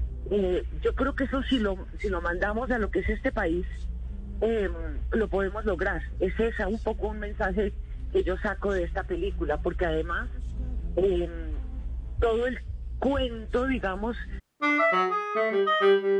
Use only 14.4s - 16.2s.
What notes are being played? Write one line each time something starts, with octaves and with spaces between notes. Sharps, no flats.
D4
E5
F#3
G#4
A3
G3
D#5
G3
G3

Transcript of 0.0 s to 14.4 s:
Eh, yo creo que eso si lo si lo mandamos a lo que es este país eh, lo podemos lograr. Es esa un poco un mensaje que yo saco de esta película porque además eh, todo el cuento, digamos,